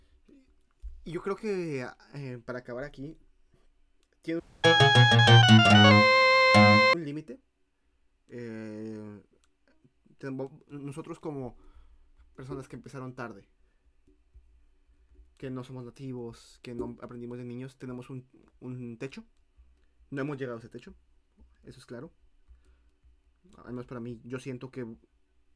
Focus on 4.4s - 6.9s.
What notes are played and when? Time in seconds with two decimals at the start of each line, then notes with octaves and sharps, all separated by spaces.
4.64 E3 G#5
4.80 C#3
4.95 B2
5.11 A#2
5.19 G#5
5.27 A#2 G5
5.43 F#5
5.48 A2
5.59 F5
5.65 G2
5.70 G#2 F#5
5.84 C#5
5.91 C5
6.54 G#2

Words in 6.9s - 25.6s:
un límite. Eh, nosotros como personas que empezaron tarde, que no somos nativos, que no aprendimos de niños, tenemos un, un techo, No hemos llegado a ese techo, eso es claro. Además para mí, yo siento que